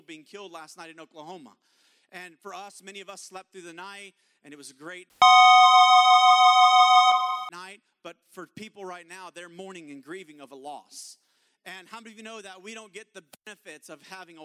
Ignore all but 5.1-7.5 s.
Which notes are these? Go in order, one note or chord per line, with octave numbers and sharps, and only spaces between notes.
F#5 C6 D#6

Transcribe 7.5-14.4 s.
night. But for people right now, they're mourning and grieving of a loss. And how many of you know that we don't get the benefits of having a